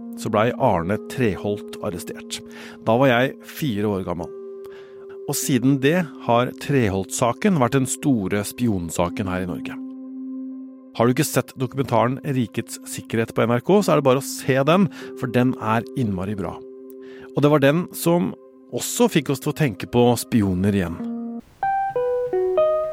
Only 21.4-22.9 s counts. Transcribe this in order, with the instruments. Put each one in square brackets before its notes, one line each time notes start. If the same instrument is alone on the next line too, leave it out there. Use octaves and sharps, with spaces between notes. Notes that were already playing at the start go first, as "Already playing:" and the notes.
[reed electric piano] G5
B4
F#4
D#5